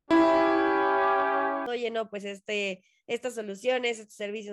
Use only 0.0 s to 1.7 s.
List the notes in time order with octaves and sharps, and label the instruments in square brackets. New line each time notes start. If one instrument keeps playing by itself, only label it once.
[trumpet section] C#4 G4 [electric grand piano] E4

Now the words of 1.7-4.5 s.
oye, no, pues este, estas soluciones, estos servicios,